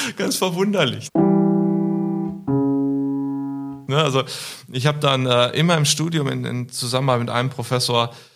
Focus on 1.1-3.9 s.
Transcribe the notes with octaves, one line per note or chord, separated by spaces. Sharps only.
E3 G3
C#3